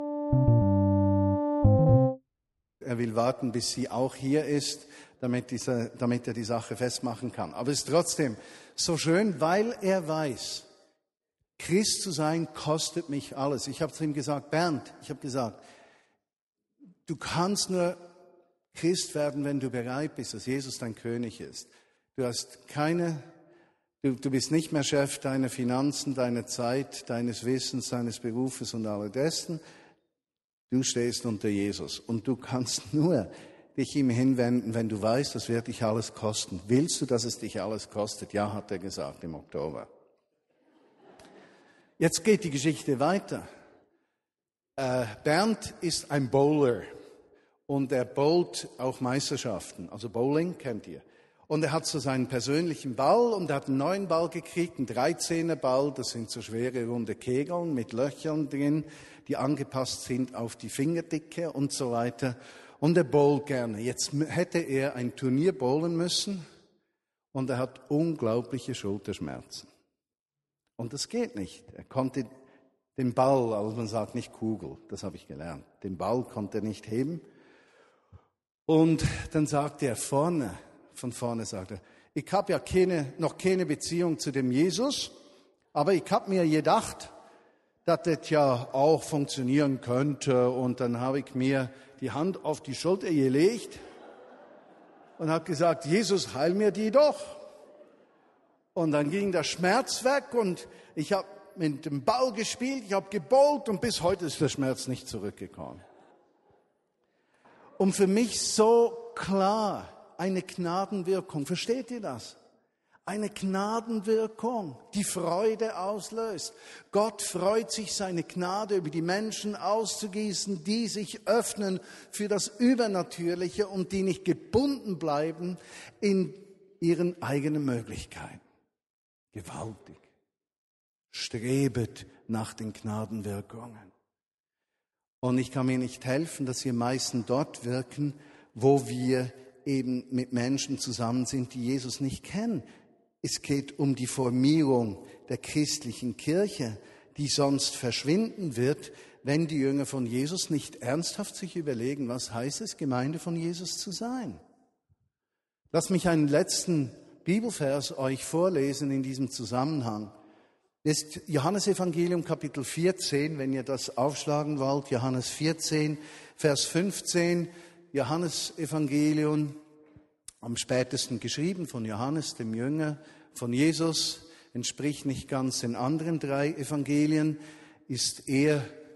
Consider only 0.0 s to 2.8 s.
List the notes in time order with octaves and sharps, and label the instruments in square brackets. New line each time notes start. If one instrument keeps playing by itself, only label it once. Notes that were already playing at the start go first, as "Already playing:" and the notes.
Already playing: [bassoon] D4
[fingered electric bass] C3
A#2
G2
[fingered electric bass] G#2 [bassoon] C4
[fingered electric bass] D#3
[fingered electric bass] A#2 [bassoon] C4
[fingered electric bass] C3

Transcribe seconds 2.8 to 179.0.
er will warten, bis sie auch hier ist, damit, diese, damit er die Sache festmachen kann. Aber es ist trotzdem so schön, weil er weiß, Christ zu sein kostet mich alles. Ich habe zu ihm gesagt, Bernd, ich habe gesagt, du kannst nur Christ werden, wenn du bereit bist, dass Jesus dein König ist. Du hast keine, du, du bist nicht mehr Chef deiner Finanzen, deiner Zeit, deines Wissens, deines Berufes und all dessen. Du stehst unter Jesus und du kannst nur dich ihm hinwenden, wenn du weißt, das wird dich alles kosten. Willst du, dass es dich alles kostet? Ja, hat er gesagt im Oktober. Jetzt geht die Geschichte weiter. Äh, Bernd ist ein Bowler und er bowlt auch Meisterschaften. Also Bowling kennt ihr. Und er hat so seinen persönlichen Ball und er hat einen neuen Ball gekriegt, einen 13er Ball, das sind so schwere runde Kegeln mit Löchern drin, die angepasst sind auf die Fingerdicke und so weiter. Und er bowlt gerne. Jetzt hätte er ein Turnier bowlen müssen und er hat unglaubliche Schulterschmerzen. Und das geht nicht. Er konnte den Ball, also man sagt nicht Kugel, das habe ich gelernt, den Ball konnte er nicht heben. Und dann sagte er vorne, von vorne sagte, ich habe ja keine, noch keine Beziehung zu dem Jesus, aber ich habe mir gedacht, dass das ja auch funktionieren könnte. Und dann habe ich mir die Hand auf die Schulter gelegt und habe gesagt, Jesus, heil mir die doch. Und dann ging der Schmerz weg und ich habe mit dem Ball gespielt, ich habe gebollt und bis heute ist der Schmerz nicht zurückgekommen. Und für mich so klar, eine Gnadenwirkung. Versteht ihr das? Eine Gnadenwirkung, die Freude auslöst. Gott freut sich, seine Gnade über die Menschen auszugießen, die sich öffnen für das Übernatürliche und die nicht gebunden bleiben in ihren eigenen Möglichkeiten. Gewaltig. Strebet nach den Gnadenwirkungen. Und ich kann mir nicht helfen, dass wir meisten dort wirken, wo wir eben mit Menschen zusammen sind, die Jesus nicht kennen, es geht um die Formierung der christlichen Kirche, die sonst verschwinden wird, wenn die Jünger von Jesus nicht ernsthaft sich überlegen, was heißt es, Gemeinde von Jesus zu sein. Lass mich einen letzten Bibelvers euch vorlesen in diesem Zusammenhang. Ist Johannes Evangelium Kapitel 14, wenn ihr das aufschlagen wollt, Johannes 14, Vers 15, Johannes Evangelium am spätesten geschrieben von Johannes, dem Jünger, von Jesus, entspricht nicht ganz den anderen drei Evangelien, ist eher